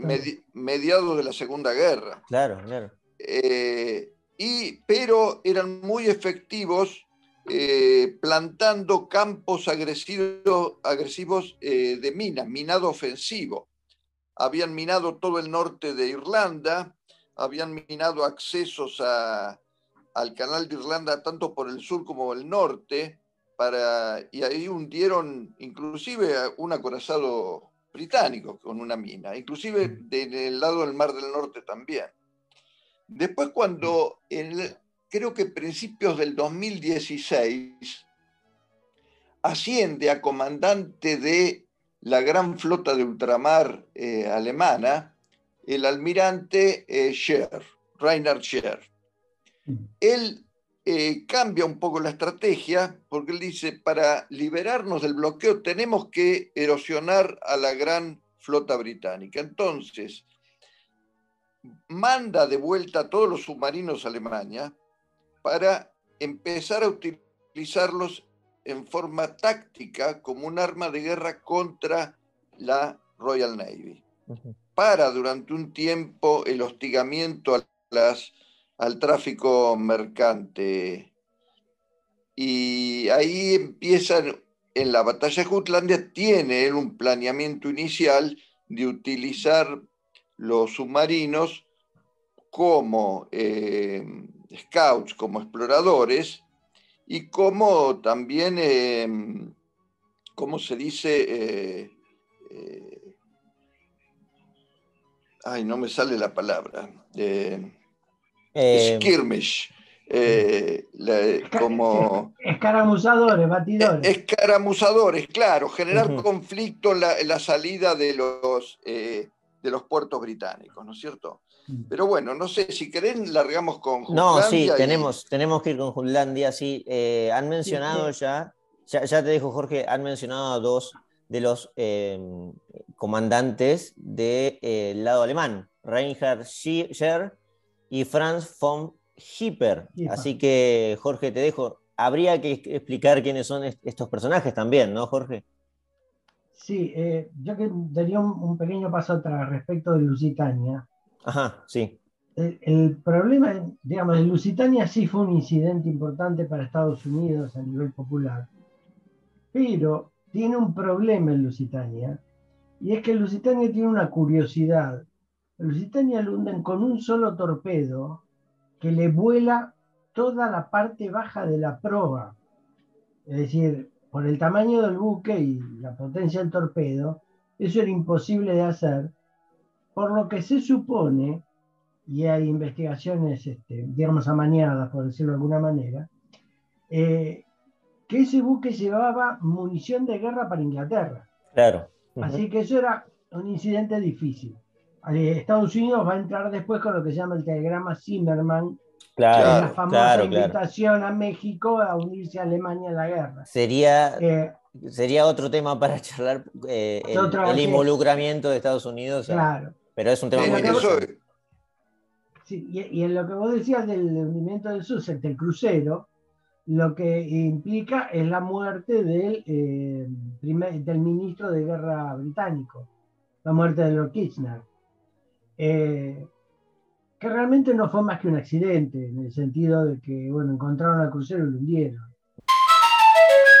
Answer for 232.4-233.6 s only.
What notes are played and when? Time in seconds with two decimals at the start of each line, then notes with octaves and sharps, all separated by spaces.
232.49 C6
232.68 E6
232.82 A#5
232.99 A5
233.15 E5
233.29 C#5
233.45 G#6